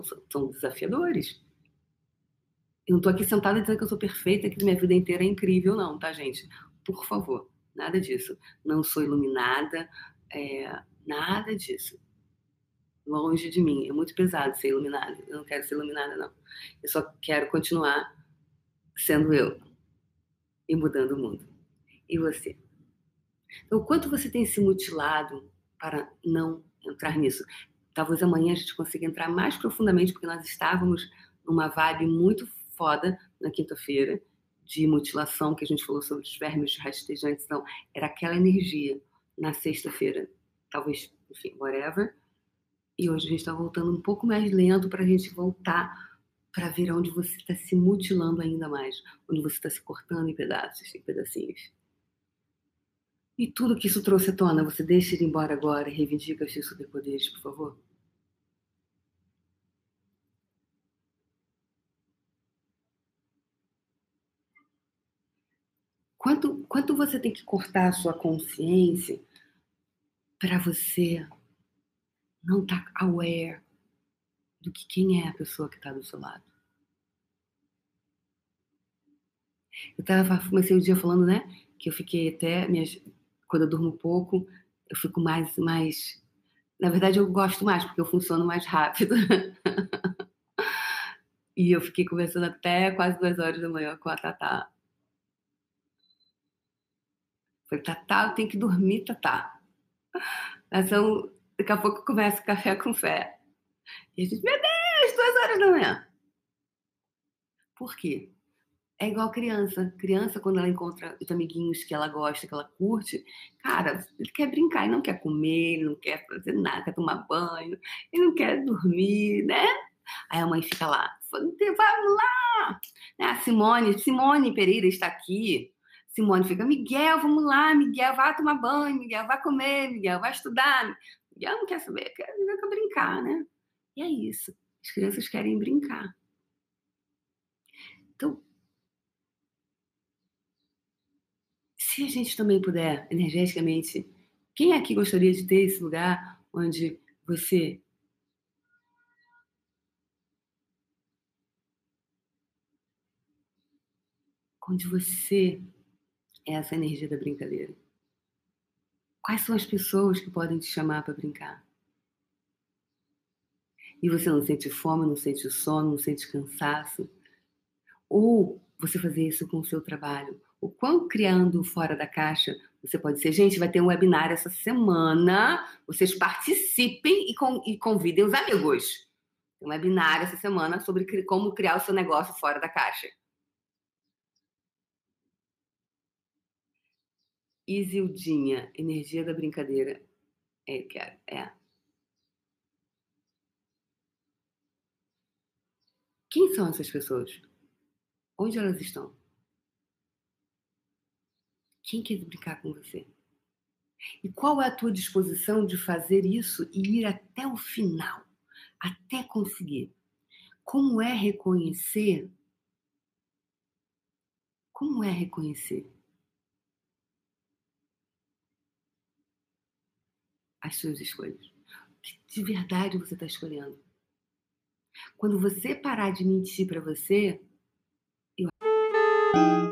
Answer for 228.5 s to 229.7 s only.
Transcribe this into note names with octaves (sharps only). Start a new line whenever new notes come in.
A4
G#4 A4
F3 D#4 E4 G5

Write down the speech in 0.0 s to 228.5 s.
são, são desafiadores. Eu não tô aqui sentada dizendo que eu sou perfeita, que minha vida inteira é incrível, não, tá, gente? Por favor, nada disso. Não sou iluminada, é, nada disso. Longe de mim. É muito pesado ser iluminada. Eu não quero ser iluminada, não. Eu só quero continuar sendo eu e mudando o mundo. E você? Então, o quanto você tem se mutilado para não entrar nisso? Talvez amanhã a gente consiga entrar mais profundamente, porque nós estávamos numa vibe muito foda na quinta-feira de mutilação, que a gente falou sobre os vermes rastejantes. Então, era aquela energia na sexta-feira, talvez, enfim, whatever. E hoje a gente está voltando um pouco mais lento para a gente voltar para ver onde você está se mutilando ainda mais, onde você está se cortando em pedaços, em pedacinhos. E tudo que isso trouxe à tona, você deixa ir embora agora e reivindica os seus superpoderes, por favor? Quanto, quanto você tem que cortar a sua consciência para você não estar tá aware do que quem é a pessoa que está do seu lado. Eu tava, comecei o dia falando, né, que eu fiquei até, minhas, quando eu durmo pouco, eu fico mais, mais, na verdade eu gosto mais, porque eu funciono mais rápido. e eu fiquei conversando até quase duas horas da manhã com a Tatá. Falei, Tatá, eu tenho que dormir, Tatá. Nós são, daqui a pouco começa o café com fé. E a gente, meu Deus, duas horas da manhã. Por quê? É igual criança. Criança, quando ela encontra os amiguinhos que ela gosta, que ela curte, cara, ele quer brincar, ele não quer comer, ele não quer fazer nada, quer tomar banho, ele não quer dormir, né? Aí a mãe fica lá, vamos lá! Né, a Simone, Simone Pereira está aqui Simone fica, Miguel, vamos lá, Miguel, vai tomar banho, Miguel, vai comer, Miguel, vai estudar. Miguel não quer saber, quer, quer brincar, né? E é isso. As crianças querem brincar. Então, se a gente também puder, energeticamente, quem aqui gostaria de ter esse lugar onde você onde você é essa energia da brincadeira? Quais são as pessoas que podem te chamar para brincar? E você não sente fome, não sente sono, não sente cansaço? Ou você fazer isso com o seu trabalho? O quão criando fora da caixa você pode ser? Gente, vai ter um webinar essa semana. Vocês participem e, com, e convidem os amigos. Tem um webinar essa semana sobre como criar o seu negócio fora da caixa. Isildinha, energia da brincadeira. É, quero, é. Quem são essas pessoas? Onde elas estão? Quem quer brincar com você? E qual é a tua disposição de fazer isso e ir até o final, até conseguir? Como é reconhecer? Como é reconhecer as suas escolhas. O que de verdade você está escolhendo. Quando você parar de mentir para você, eu